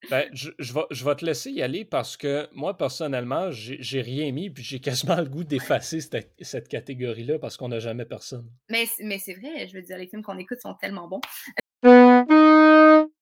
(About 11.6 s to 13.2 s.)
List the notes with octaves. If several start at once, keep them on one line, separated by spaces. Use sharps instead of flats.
B3
D#4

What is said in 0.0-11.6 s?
Ben, je, je, vais, je, vais, te laisser y aller parce que moi, personnellement, j'ai rien mis puis j'ai quasiment le goût d'effacer cette, cette catégorie-là parce qu'on n'a jamais personne. Mais, mais c'est vrai, je veux dire, les films qu'on écoute sont tellement bons.